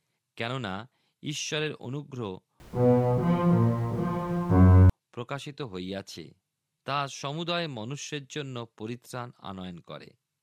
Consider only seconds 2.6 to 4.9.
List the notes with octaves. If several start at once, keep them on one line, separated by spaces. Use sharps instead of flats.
B2
F3
A#2
F3
F#2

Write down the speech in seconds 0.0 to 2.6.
কেননা ঈশ্বরের অনুগ্রহ